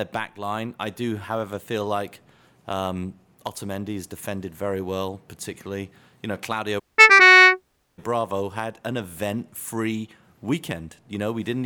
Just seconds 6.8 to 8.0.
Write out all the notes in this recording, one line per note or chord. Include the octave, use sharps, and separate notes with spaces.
A4
G4
F#4